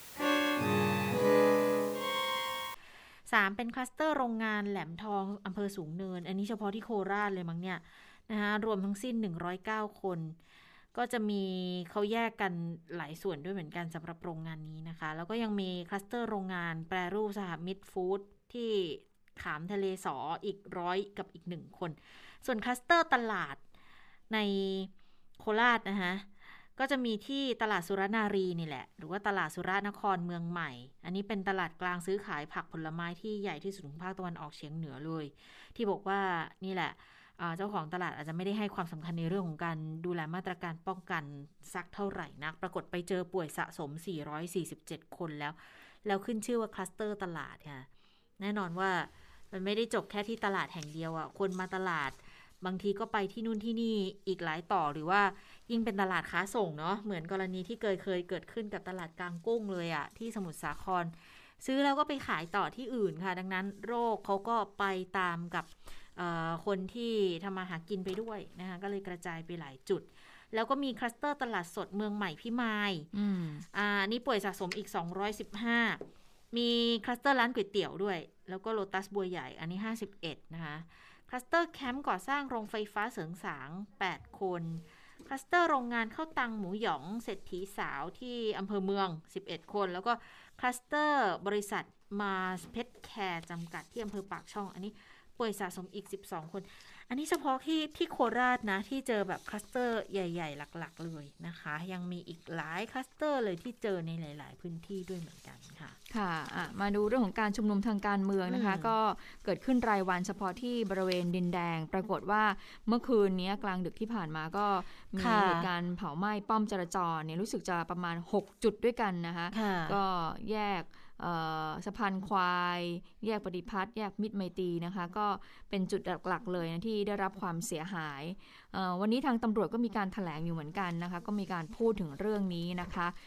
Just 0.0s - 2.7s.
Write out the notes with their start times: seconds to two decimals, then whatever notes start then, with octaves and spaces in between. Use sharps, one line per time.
0.18 D4 F#4 C5 C#5
0.58 G2 A#2 C#3 G#4 A5 D#6
1.15 C3 G#3 D4 G#4 B4
1.94 C5 A#5 C6 C#6